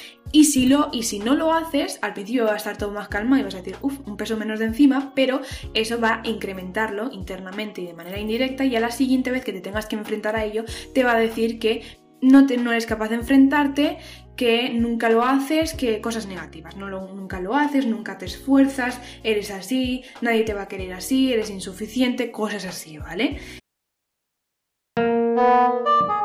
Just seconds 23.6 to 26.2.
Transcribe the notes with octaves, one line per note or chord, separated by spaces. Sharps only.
A#3
B3
D5
G#4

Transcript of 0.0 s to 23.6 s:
Y si, lo, y si no lo haces, al principio va a estar todo más calma y vas a decir, uff, un peso menos de encima, pero eso va a incrementarlo internamente y de manera indirecta. Y a la siguiente vez que te tengas que enfrentar a ello, te va a decir que no, te, no eres capaz de enfrentarte, que nunca lo haces, que cosas negativas, no lo, nunca lo haces, nunca te esfuerzas, eres así, nadie te va a querer así, eres insuficiente, cosas así, ¿vale?